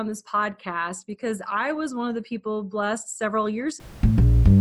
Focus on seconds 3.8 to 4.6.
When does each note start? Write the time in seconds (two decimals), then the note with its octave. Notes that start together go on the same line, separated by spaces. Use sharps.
4.03 A2
4.18 A#1
4.45 G2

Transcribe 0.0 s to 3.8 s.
on this podcast because I was one of the people blessed several years